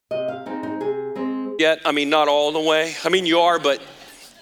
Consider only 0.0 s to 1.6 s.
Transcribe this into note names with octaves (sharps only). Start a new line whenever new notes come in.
C3 D#5
F5
G#3 C4 D#4
D#4
C3 G#4
G#3 C4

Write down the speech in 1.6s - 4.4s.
yet? I mean, not all the way. I mean, you are, but